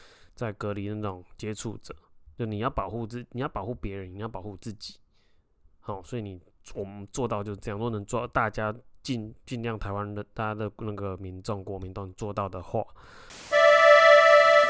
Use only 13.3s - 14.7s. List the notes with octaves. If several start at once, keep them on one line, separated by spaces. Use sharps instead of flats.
D5 E5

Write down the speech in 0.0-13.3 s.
在隔离的那种接触者，就你要保护自，你要保护别人，你要保护自己。好，所以你我们做到就是这样，若能做到大家。尽尽量台湾的大家的那个民众国民都能做到的话，